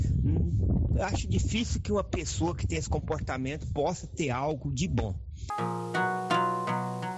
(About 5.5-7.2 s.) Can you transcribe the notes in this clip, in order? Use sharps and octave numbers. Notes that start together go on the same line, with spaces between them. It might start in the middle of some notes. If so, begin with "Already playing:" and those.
Already playing: G#4
A#2 F3
B2 F#3 F#4
B2 F#3 F4
B2 F#3
F#3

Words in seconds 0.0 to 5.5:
Hum, acho difícil que uma pessoa que tem esse comportamento possa ter algo de bom.